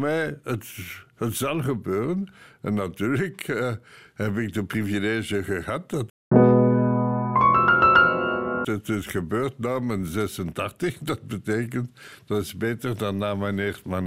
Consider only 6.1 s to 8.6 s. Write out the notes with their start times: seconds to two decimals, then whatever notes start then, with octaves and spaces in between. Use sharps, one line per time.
6.31 B2 G#3 B3
7.36 C6
7.41 C#6
7.54 E6
7.68 F6
7.82 E6
7.95 F6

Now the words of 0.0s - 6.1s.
mij. Het, het zal gebeuren. En natuurlijk eh, heb ik de privilege gehad dat